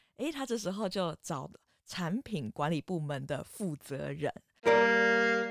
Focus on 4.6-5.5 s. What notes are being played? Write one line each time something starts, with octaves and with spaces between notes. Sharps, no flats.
G3 A#3 A#4 D5